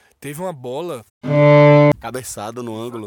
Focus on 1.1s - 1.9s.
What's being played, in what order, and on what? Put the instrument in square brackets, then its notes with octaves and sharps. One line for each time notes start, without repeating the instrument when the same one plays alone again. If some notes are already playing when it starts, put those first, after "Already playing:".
[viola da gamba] D3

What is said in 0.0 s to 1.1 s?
Teve uma bola.